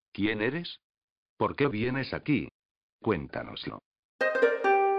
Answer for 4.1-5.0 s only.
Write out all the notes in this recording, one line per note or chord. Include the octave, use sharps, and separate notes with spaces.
C5 D#5
C5
A#4 D5
G4